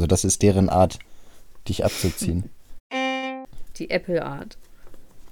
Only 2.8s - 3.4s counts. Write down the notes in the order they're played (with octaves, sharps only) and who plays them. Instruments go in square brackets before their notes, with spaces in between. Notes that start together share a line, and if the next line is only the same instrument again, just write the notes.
[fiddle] C4